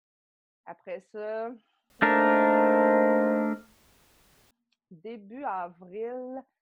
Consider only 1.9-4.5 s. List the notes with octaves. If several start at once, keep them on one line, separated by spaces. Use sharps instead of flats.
A3 A#3 D4 D#4 A#4 C5